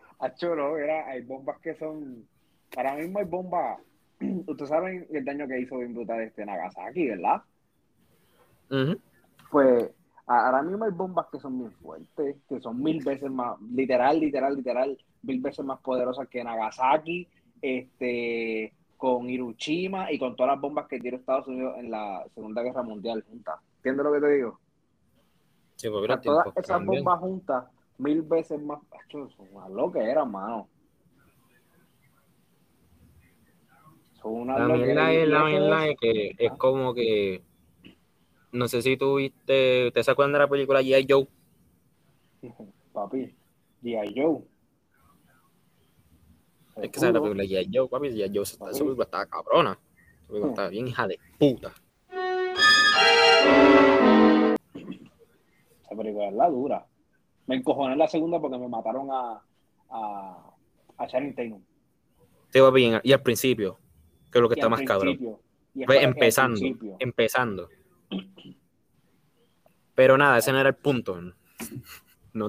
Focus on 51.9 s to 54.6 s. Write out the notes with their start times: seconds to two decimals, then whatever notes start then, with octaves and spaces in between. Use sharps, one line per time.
52.11 F#4
52.57 D#6 G#6 A6
52.94 G#4 A#4 E5 G5 G#5 F6
53.42 F2 C3 C#4 D4 G4 E5
54.01 C3 A3 B3 C4 D#4